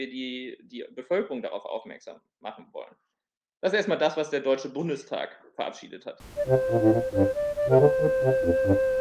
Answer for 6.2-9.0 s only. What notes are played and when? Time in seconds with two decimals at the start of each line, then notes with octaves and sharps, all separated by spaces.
6.37 D5
6.47 C3 C5
6.70 A#2
6.80 A2
6.91 A#2
7.13 G2 C5
7.35 D5
7.56 D5
7.68 C3 A#4
7.78 D3 C5
8.00 D#3
8.23 C3
8.44 F2
8.65 G2